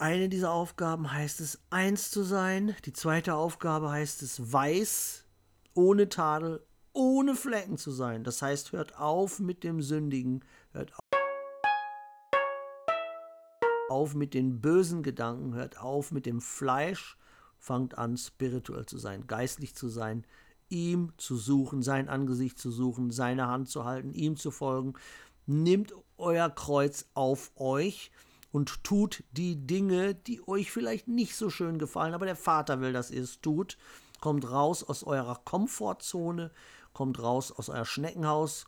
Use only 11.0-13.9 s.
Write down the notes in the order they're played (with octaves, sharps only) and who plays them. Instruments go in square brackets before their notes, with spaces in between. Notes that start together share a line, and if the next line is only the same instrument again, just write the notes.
[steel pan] C#5
G#5
C#5
E5
A#4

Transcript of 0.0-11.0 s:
eine dieser Aufgaben heißt es, eins zu sein. Die zweite Aufgabe heißt es, weiß ohne Tadel, ohne Flecken zu sein. Das heißt, hört auf mit dem Sündigen, hört